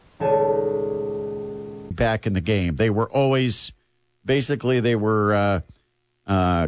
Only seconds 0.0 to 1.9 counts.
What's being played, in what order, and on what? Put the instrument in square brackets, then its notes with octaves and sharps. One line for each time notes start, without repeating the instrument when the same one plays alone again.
[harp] D#1 C#2 A4 D5 G#5 A5